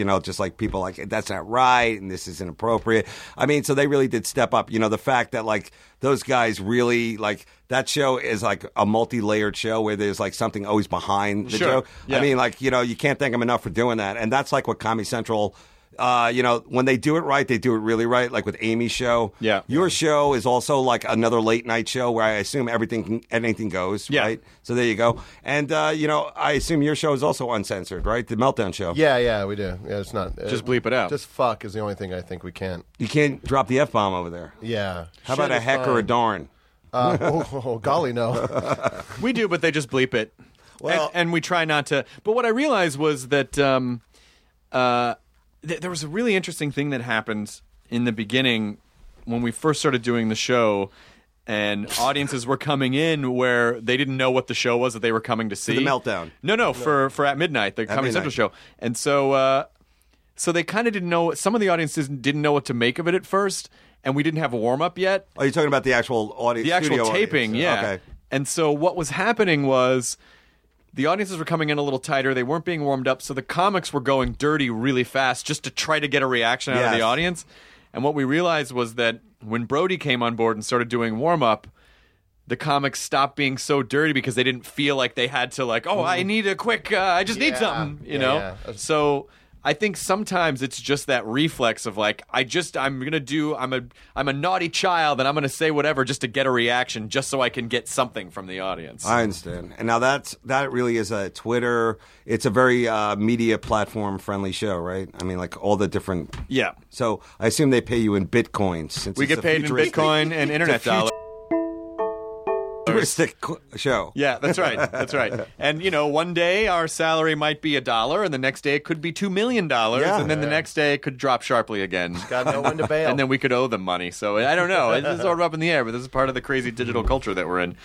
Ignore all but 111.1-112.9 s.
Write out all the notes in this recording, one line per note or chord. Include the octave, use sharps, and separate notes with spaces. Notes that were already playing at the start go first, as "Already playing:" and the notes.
Already playing: A4 E5 B5
E4 A4 E5 B5
A4 E5 A5 C#6
G4 A4 E5 A5 C#6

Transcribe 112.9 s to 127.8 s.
Futuristic show. Yeah, that's right. That's right. And you know, one day our salary might be a dollar, and the next day it could be two million dollars, Yeah. and then the next day it could drop sharply again. Gotta know when to bail. and then we could owe them money. So I don't know. It's sort of up in the air, but this is part of the crazy digital culture that we're in.